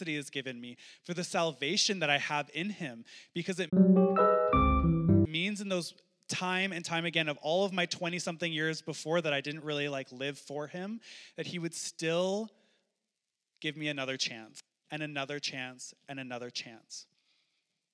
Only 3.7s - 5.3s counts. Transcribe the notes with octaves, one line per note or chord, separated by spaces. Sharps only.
F#3 G3
G4 C#5
G#4 B4 D#5 E6
G1 C#2 C4 D6
E3
G2 G3 E4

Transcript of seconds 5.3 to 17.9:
means in those time and time again of all of my 20 something years before that I didn't really like live for him, that he would still give me another chance and another chance and another chance.